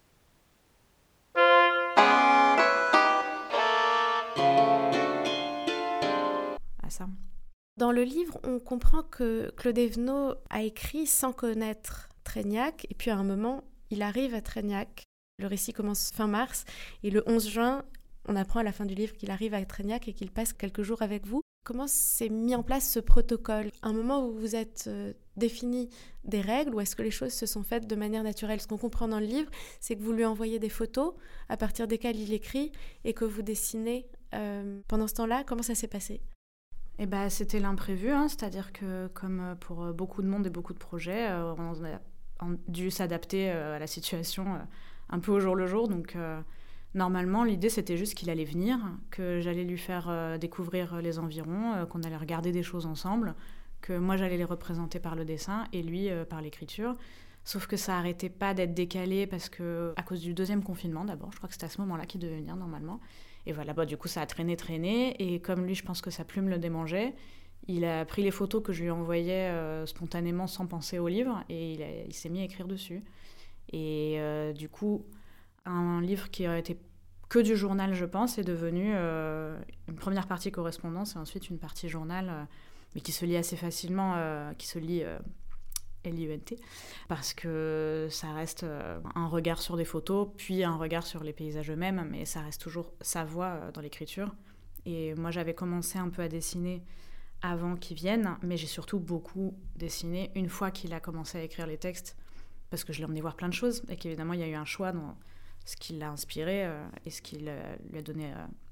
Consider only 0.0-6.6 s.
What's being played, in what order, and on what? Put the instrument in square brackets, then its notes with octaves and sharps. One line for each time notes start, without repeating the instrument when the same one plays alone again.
[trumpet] F4 [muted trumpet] C5
[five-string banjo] G#3 B3 G#4 [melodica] C#4 C6 D6
[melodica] B4 [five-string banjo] C#5 E5
[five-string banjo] D#4 G4
[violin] A3 A#3
[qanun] C#3 F3 B4 C6
A3
A3 D4 F#4 A4
F5 G#5 C6
F4 A4 B4 F5
G3 G#3 C4 D4